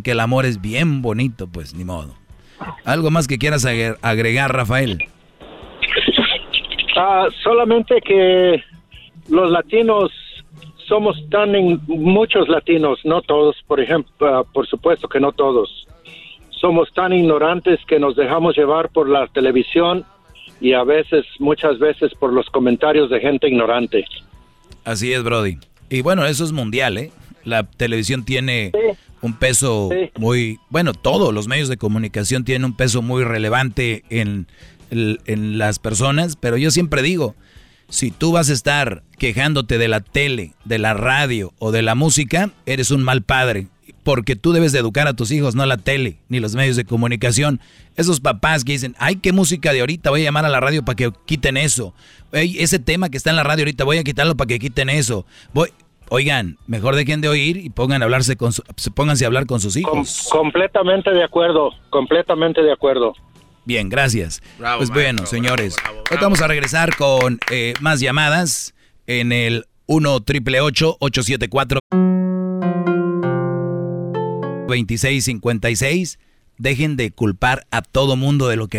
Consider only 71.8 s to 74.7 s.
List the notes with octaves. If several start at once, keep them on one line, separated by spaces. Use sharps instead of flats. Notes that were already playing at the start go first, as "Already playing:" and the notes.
F#3
F3
F4
C3
A4
C#4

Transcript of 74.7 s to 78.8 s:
2656 Dejen de culpar a todo mundo de lo que